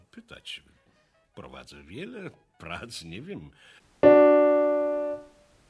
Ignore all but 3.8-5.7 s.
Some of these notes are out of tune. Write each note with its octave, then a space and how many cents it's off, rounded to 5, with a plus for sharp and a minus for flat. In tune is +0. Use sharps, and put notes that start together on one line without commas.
D4 +0 F#4 +0